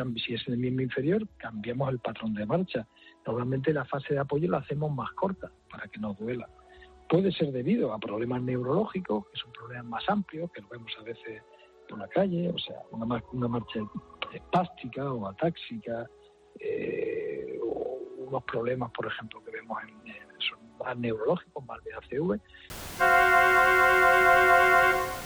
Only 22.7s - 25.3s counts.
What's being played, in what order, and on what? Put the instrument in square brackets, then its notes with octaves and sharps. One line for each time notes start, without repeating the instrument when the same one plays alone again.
[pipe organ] F#4 C5 F5